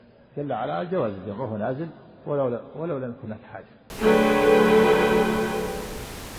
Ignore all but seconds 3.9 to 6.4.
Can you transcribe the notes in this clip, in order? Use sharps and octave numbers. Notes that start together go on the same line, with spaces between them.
D3 F#3 A3 G#4 B4 G5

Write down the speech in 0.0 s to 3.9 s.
دل على جواز الجمع وهو نازل ولو ولو لم يكن هناك حاجة.